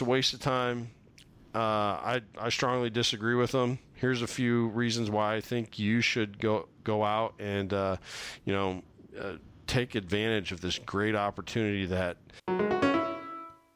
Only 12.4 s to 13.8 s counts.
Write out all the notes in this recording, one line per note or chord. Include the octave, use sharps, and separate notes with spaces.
F#3
G#3
F#4
C#4
E4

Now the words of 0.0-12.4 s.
waste of time. Uh, I I strongly disagree with them. Here's a few reasons why I think you should go go out and uh, you know uh, take advantage of this great opportunity that